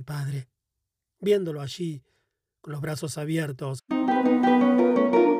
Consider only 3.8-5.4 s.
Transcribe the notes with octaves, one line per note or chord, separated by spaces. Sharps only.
C4 D#4
B3 C4 G4 B4
B3 D#4
G4 B4
C#4
F4 A#4
A3 C#4
D#4 F4 A#4
D4